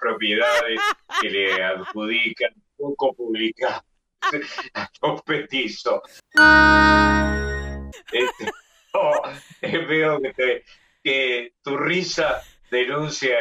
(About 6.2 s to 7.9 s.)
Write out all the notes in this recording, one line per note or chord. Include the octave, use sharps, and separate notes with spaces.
C#2 G#3 D#4 F#6 A#6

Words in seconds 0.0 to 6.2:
propiedades que le adjudican poco publicadas a los petizos.